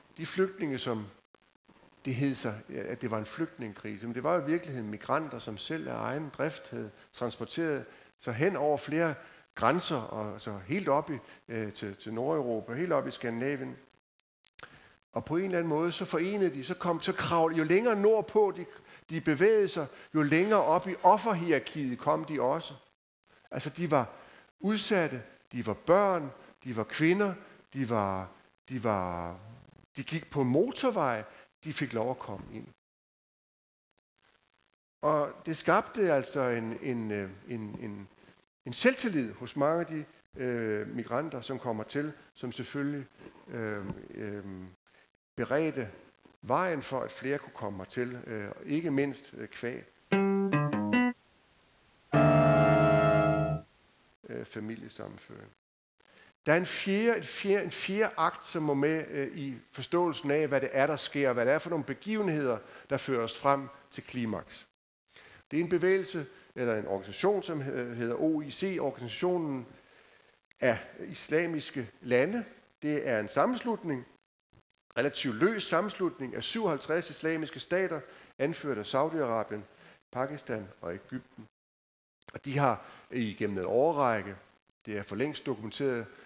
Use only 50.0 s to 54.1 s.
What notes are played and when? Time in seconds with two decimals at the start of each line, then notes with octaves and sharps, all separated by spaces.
50.12 G3
50.53 D3
50.73 G#2
50.93 B3
52.14 D#2 G#2 D3 E5 F5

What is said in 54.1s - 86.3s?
øh, familiesammenføring. Der er en fjerde, en fjerde, en fjerde akt, som må med øh, i forståelsen af, hvad det er, der sker, hvad det er for nogle begivenheder, der fører os frem til klimaks. Det er en bevægelse, eller en organisation, som hedder OIC, Organisationen af Islamiske Lande. Det er en sammenslutning, relativt løs sammenslutning af 57 islamiske stater, anført af Saudi-Arabien, Pakistan og Ægypten. Og de har igennem en årrække, det er for længst dokumenteret,